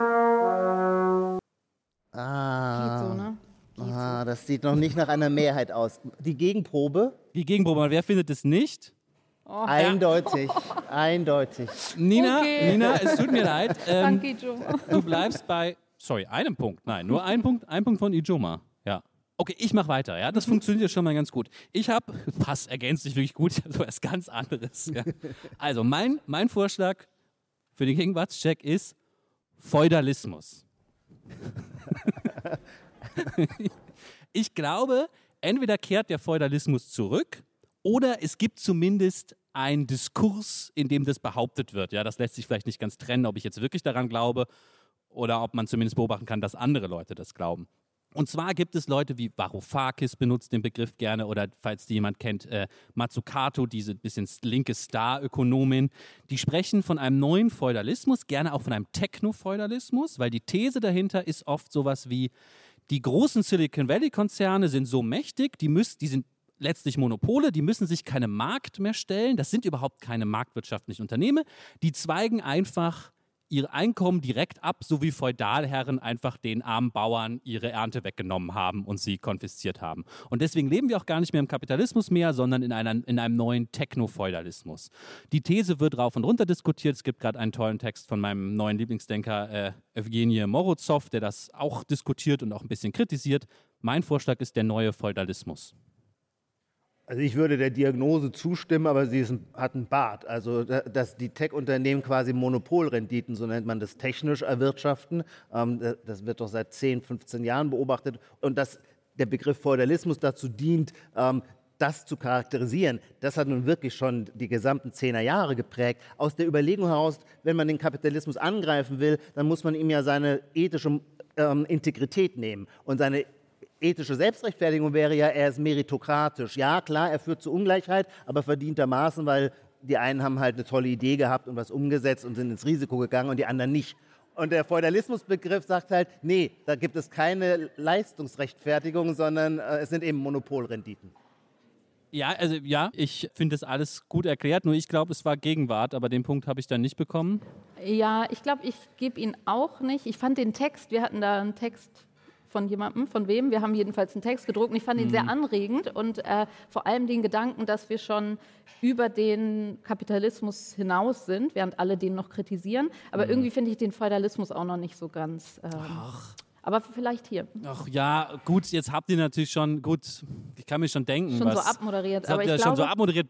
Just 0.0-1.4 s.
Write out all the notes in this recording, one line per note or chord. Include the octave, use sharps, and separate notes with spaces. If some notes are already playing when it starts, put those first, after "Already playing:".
Already playing: A#3
F#3